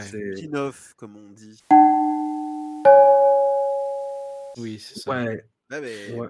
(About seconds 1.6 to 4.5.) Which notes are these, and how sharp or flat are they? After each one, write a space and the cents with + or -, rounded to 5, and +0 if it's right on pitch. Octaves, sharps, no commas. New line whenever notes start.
D#4 -45 F#5 +40 A5 +0
C#5 +0 G#5 +0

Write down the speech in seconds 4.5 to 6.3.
Oui, c'est ça. Ouais, Ouais, mais, Ouais.